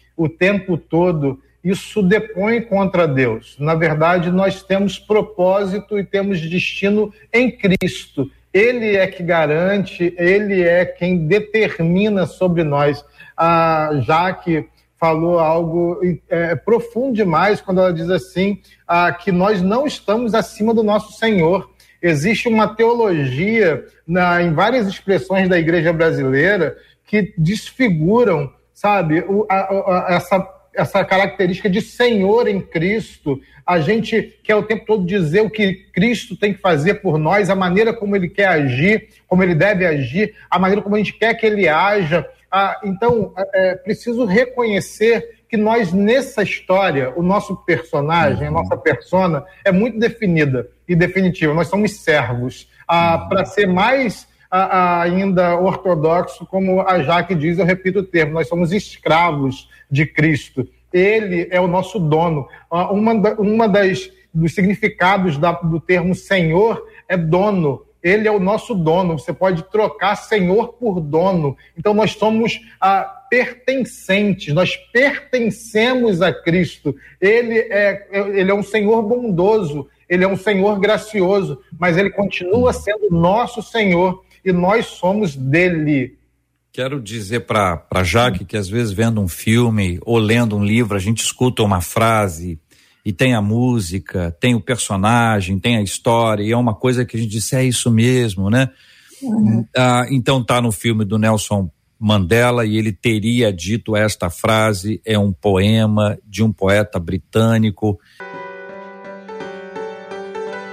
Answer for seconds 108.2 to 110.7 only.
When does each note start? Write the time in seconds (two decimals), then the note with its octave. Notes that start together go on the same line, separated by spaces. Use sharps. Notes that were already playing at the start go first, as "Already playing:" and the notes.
Already playing: F#3 G4 B4
108.34 F#3
108.69 G3
109.04 G3
109.28 A4
109.40 F#3 G4
109.76 F#3 A4
110.11 G3 G4
110.35 A4
110.47 G3
110.53 B4